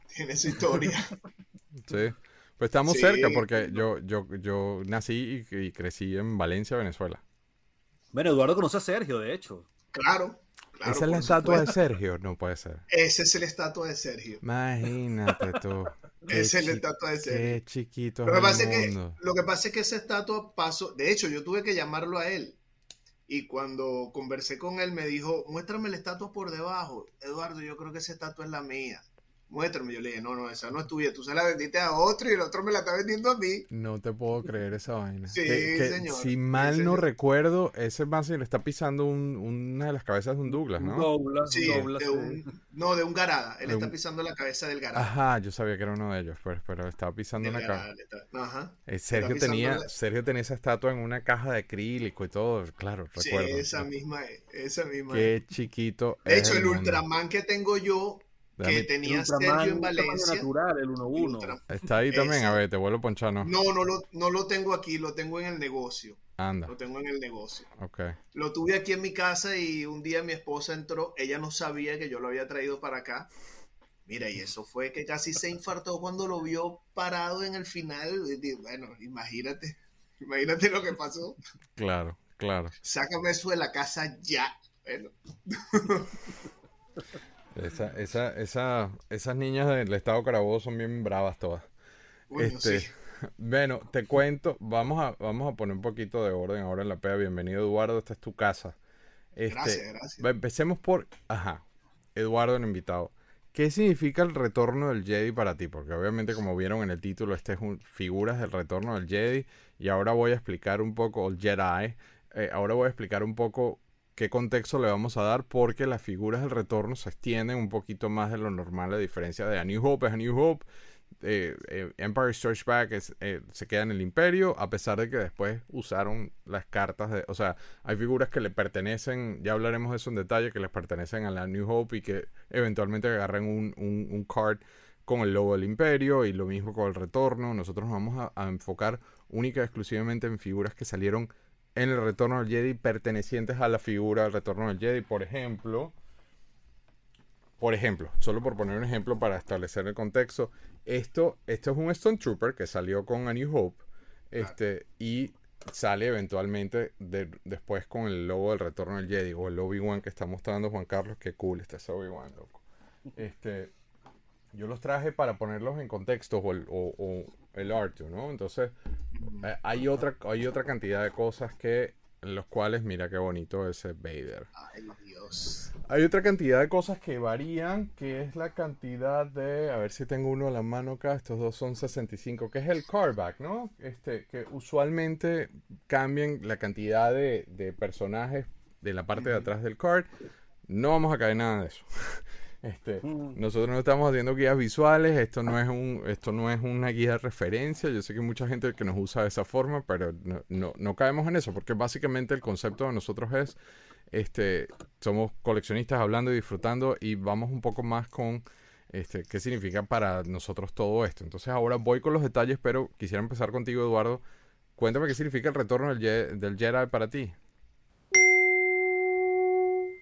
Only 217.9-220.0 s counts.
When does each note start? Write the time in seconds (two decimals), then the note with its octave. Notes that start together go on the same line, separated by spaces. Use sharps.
218.15 F#4 C7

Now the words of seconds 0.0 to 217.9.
Tiene su historia. Sí. Pues estamos Sí. cerca porque yo, yo, yo nací y, y crecí en Valencia, Venezuela. Bueno, Eduardo conoce a Sergio, de hecho. Claro. Claro, ¿Esa es la estatua de. Sergio? No puede ser. Esa es la estatua de Sergio. Imagínate tú. Esa es la estatua de Sergio. Qué chiquito Lo que, pasa es que, lo que pasa es que esa estatua pasó. De hecho, yo tuve que llamarlo a él. Y cuando conversé con él me dijo, muéstrame la estatua por debajo. Eduardo, yo creo que esa estatua es la mía muéstrame. Yo le dije, no, no, esa no es tuya, tú se la vendiste a otro y el otro me la está vendiendo a mí. No te puedo creer esa vaina. Sí, señor. Si mal no recuerdo, ese Manson le está pisando una de las cabezas de un Douglas, ¿no? Douglas, sí, de un, no, de un Garada. Él está pisando la cabeza del Garada. Ajá, yo sabía que era uno de ellos, pues, pero estaba pisando una cabeza. Ajá. Eh, Sergio, tenía, Sergio tenía esa estatua en una caja de acrílico y todo, claro, recuerdo. Sí, esa misma esa misma Qué chiquito. De hecho, el Ultraman que tengo yo que tenía Sergio en Valencia. Natural, el 1-1. Está ahí también, a ver, te vuelvo a ponchar, ¿no? No, no lo, no lo tengo aquí, lo tengo en el negocio. Anda. Lo tengo en el negocio. Ok. Lo tuve aquí en mi casa y un día mi esposa entró, ella no sabía que yo lo había traído para acá. Mira, y eso fue que casi se infartó cuando lo vio parado en el final. Bueno, imagínate, imagínate lo que pasó. Claro, claro. Sácame eso de la casa ya. Bueno. Esa, esa, esa, esas niñas del estado Carabobo son bien bravas todas. Bueno, este, bueno, te cuento, vamos a, vamos a poner un poquito de orden ahora en la PEA. Bienvenido, Eduardo, esta es tu casa. Este, gracias, gracias. Empecemos por, ajá, Eduardo, el invitado. ¿Qué significa el retorno del Jedi para ti? Porque obviamente, como vieron en el título, este es un, figuras del retorno del Jedi. Y ahora voy a explicar un poco, el Jedi, eh, ahora voy a explicar un poco qué contexto le vamos a dar porque las figuras del retorno se extienden un poquito más de lo normal a diferencia de A New Hope. Es A New Hope eh, eh, Empire Strikes Back eh, se queda en el imperio a pesar de que después usaron las cartas de, o sea hay figuras que le pertenecen ya hablaremos de eso en detalle que les pertenecen a la New Hope y que eventualmente agarren un, un, card con el logo del imperio y lo mismo con el retorno. Nosotros nos vamos a, a enfocar única y exclusivamente en figuras que salieron en el Retorno del Jedi pertenecientes a la figura del Retorno del Jedi. Por ejemplo, por ejemplo, solo por poner un ejemplo para establecer el contexto, esto, esto es un Stone Trooper que salió con A New Hope este, y sale eventualmente después con el logo del Retorno del Jedi o el Obi-Wan que está mostrando Juan Carlos. Qué cool está ese Obi-Wan, loco. Este, yo los traje para ponerlos en contexto o, el Artu, ¿no? Entonces, eh, hay, otra, hay otra cantidad de cosas que en los cuales, mira qué bonito ese Vader. Ay, Dios. Hay otra cantidad de cosas que varían, que es la cantidad de, a ver si tengo uno a la mano acá, estos dos son 65, que es el cardback, ¿no? Este, que usualmente cambian la cantidad de, de personajes de la parte de atrás del card. No vamos a caer nada de eso. Este, mm. Nosotros no estamos haciendo guías visuales, esto no, es un, esto no es una guía de referencia, yo sé que hay mucha gente que nos usa de esa forma, pero no, no, caemos en eso, porque básicamente el concepto de nosotros es, este, somos coleccionistas hablando y disfrutando y vamos un poco más con este, qué significa para nosotros todo esto. Entonces ahora voy con los detalles, pero quisiera empezar contigo, Eduardo. Cuéntame qué significa el retorno del, del Jedi para ti.